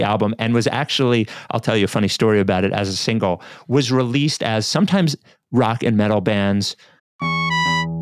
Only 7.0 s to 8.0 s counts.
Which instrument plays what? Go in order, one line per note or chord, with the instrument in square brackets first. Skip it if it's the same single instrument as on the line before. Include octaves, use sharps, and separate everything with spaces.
[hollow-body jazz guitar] E2 [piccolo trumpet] C#6
[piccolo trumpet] B5
[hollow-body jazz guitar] E2